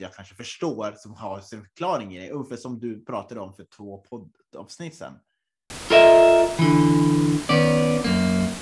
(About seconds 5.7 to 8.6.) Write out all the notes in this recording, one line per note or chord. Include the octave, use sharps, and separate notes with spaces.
F4 A4 A#4 D#5 E5
D3 E3
D#3 B3 C#4 D5
F#2 A#3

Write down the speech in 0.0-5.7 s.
jag kanske förstår, som har sin förklaring i det. Ungefär som du pratade om för två poddavsnitt sedan.